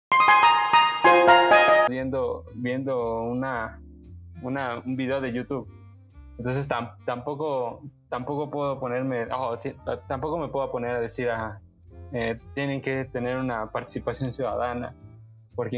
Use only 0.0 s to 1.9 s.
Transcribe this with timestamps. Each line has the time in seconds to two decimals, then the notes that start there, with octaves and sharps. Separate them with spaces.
0.12 C6
0.20 D#6
0.28 G#5 C6
0.43 A#5 D#6
0.73 A#5 D#6
1.04 F4 C5 G#5 C6
1.28 F5 A#5
1.51 D#5 G#5
1.68 D#5